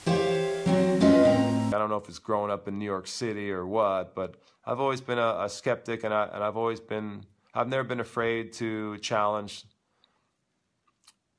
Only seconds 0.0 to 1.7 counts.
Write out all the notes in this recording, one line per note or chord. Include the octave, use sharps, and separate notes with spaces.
G4 C5 C#5 E5 F5
F#3 C4 F#4
B3 C#4 F4 B4 D#5 E5
A2 C4 A#5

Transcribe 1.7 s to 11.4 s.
I don't know if it's growing up in New York City or what, but I've always been a, a skeptic and, I, and I've always been, I've never been afraid to challenge,